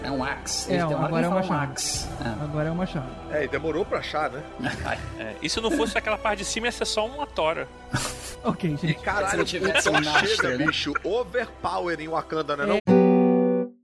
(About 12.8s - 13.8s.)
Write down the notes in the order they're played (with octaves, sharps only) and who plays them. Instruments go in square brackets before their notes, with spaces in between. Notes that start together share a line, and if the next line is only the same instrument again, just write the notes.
[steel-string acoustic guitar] F#3 B3 G4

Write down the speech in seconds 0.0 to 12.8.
É um axe. É, hora agora é um machado. axe. Agora é o machado. É, e demorou pra achar, né? É, e se não fosse aquela parte de cima, ia ser só uma tora. Ok, E gente. caralho, Se não tivesse um Master, chega, né? bicho, overpower em Wakanda, né?